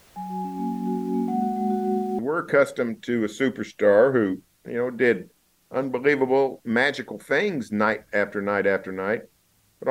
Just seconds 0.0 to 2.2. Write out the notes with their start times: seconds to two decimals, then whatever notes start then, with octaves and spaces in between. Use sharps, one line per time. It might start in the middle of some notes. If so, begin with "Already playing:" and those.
0.16 F#3 G#5
0.30 F#4
0.44 C#4
0.58 A#3
0.72 F#3
0.87 F#4
1.01 C#4
1.14 A#3
1.28 G#3 F#5
1.42 F#4
1.56 G#3
1.70 F#4
1.84 G#3
1.98 F#4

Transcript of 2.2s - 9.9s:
we're accustomed to a superstar who you know did unbelievable magical things night after night after night. But